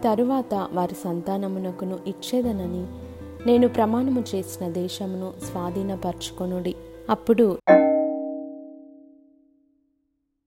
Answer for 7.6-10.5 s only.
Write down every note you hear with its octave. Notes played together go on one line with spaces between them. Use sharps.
C#4 D#4 A#4 D#5 F#5 G5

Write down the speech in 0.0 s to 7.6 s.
తరువాత వారి సంతానమునకును ఇచ్చేదనని నేను ప్రమాణము చేసిన దేశమును స్వాధీనపరచుకొనుడి. అప్పుడు